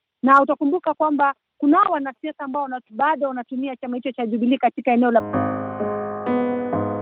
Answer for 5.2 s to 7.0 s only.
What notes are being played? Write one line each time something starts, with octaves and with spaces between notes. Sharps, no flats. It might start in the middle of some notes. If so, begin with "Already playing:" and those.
Already playing: G#2
G#1
G#3
B3
G#2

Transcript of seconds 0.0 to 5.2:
na utakumbuka kwamba kunao wanasiasa ambao bado wanatumia chama hicho cha Jubilee katika eneo la